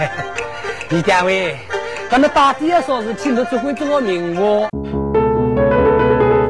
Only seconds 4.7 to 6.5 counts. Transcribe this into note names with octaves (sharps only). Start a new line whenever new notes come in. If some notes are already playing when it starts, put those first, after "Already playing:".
C#2
C#2
B2 A4
B2
C#2 C#5
B4
C#2
A4
B2 B4
A4
B2 G#4
A4